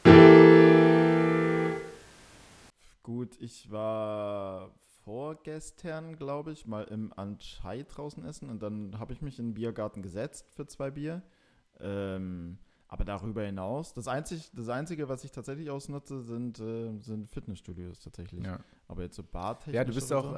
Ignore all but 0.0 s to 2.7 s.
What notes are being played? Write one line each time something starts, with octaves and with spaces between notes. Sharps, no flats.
E3 A#3 G4 A4